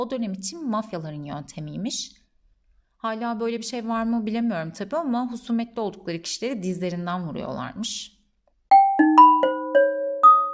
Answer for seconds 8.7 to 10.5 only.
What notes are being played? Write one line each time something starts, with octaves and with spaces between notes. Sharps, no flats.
G5
D#4
B5
C5
C#5
D#6